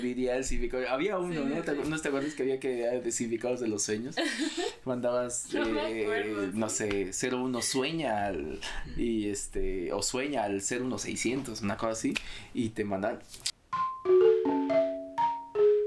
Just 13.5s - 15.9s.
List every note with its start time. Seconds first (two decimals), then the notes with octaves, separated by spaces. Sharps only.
13.73 C6
14.05 F#4
14.21 A4
14.45 C#4
14.70 E5
15.18 A#5
15.55 G#4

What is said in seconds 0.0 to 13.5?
diría el significado. Había uno, ¿no? ¿Te, ¿No te acuerdas que había que de de los sueños? Mandabas, no, eh, no sé, 01 sueña y este, o sueña al 01600, una cosa así, y te mandan